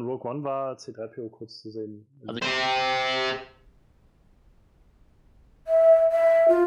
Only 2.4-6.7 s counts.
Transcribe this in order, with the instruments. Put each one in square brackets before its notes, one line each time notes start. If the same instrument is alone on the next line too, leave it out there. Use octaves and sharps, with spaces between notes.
[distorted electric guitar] G4 C5
[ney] E5
E5
F4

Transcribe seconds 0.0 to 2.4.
Rogue One war C3PO kurz zu sehen. Also